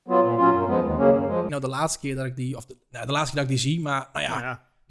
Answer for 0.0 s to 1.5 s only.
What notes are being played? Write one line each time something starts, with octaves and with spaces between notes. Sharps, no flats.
F#3 B3 F4
A#2
F#3 C#4 F4
F#2
F3 G#3 B3
D#2
C#3 F#3 A#3 C#4
F#2
F3 G#3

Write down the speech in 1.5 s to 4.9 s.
Nou, de laatste keer dat ik die... Of de, nou, de laatste keer dat ik die zie. Maar nou ja, Nou ja.